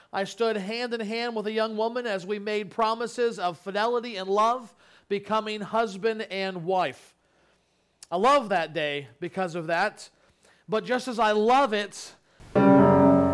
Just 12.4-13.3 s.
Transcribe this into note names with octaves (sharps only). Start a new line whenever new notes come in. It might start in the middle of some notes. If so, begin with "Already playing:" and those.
C#3 G3
F#2
F#2